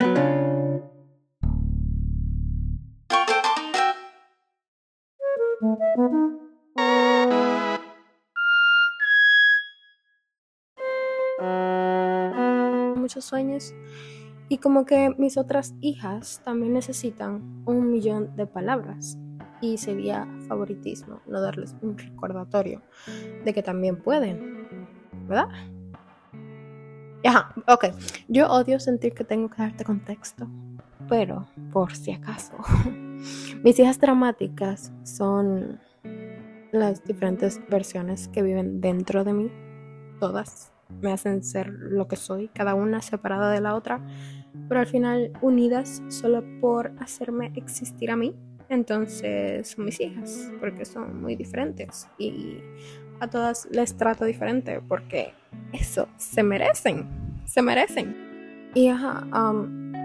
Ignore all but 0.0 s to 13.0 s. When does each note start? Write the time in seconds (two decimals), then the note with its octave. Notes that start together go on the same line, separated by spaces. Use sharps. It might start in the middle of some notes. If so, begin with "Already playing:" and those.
0.01 F#3 B3
0.15 C#3 C#4 D4 F4
1.43 D1
3.10 F4 G5 C#6
3.28 A4 C5 G5
3.44 A5 C6 D6
3.56 D#4
3.74 F#4 E5 F5 G5
5.21 C#5
5.38 A#4
5.62 A3
5.79 E5
5.97 B3
6.11 D#4
6.78 B3 A#4 C#5 A#5
7.31 G#3 E4 B4
8.38 F6
9.02 G#6
10.80 C5
11.40 F#3
12.34 B3